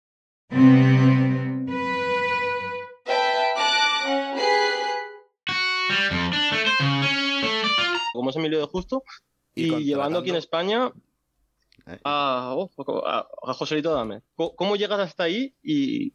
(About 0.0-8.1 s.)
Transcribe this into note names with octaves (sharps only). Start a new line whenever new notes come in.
C3 G3 B3 C4
B4
B4 E5 G5 A5
A5 D6 F#6 A#6
C#4 F#5
G4 G#4 B4 B5 F#6 C7
F#4
G3
F2
D4
A3
C5
C#3
C#4
A3
D5
F4
A#5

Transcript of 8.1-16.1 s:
como es Emilio de Justo Y y, llevando aquí en España a, oh, a, a Joselito Dame? ¿Cómo, llegas hasta ahí y,